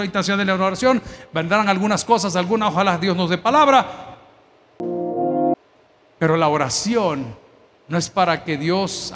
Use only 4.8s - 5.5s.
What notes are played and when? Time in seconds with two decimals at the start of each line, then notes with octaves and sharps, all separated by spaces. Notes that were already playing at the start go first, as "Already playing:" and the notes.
Already playing: A#2 F3 A#3 D#4 F4
5.14 D#3 C4 D#4 F4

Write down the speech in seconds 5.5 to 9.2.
Pero la oración no es para que Dios